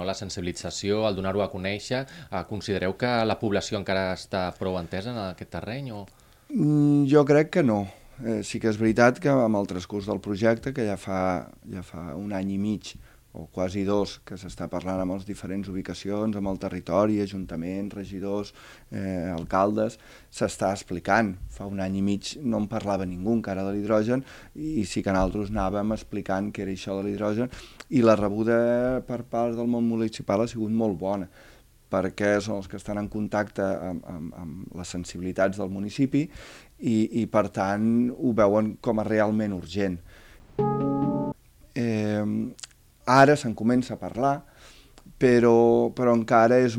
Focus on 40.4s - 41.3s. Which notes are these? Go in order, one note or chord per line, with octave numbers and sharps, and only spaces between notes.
C#3 F#3 A3 G#4
C#4
D3 F#3 A3 D4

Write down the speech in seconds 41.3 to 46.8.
Eh, Ara se'n comença a parlar, però, però encara és